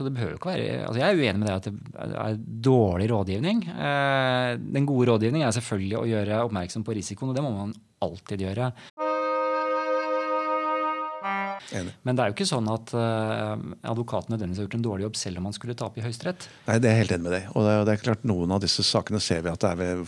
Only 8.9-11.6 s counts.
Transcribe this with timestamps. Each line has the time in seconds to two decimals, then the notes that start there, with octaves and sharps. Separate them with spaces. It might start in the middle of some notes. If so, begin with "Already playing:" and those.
8.99 D#4 C5
11.23 G3 G5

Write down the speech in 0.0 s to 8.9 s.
Så det behøver ikke være altså Jeg er uenig med deg at det er dårlig rådgivning. Eh, Den gode rådgivning er selvfølgelig å gjøre oppmerksom på risikoen, og det må man alltid gjøre.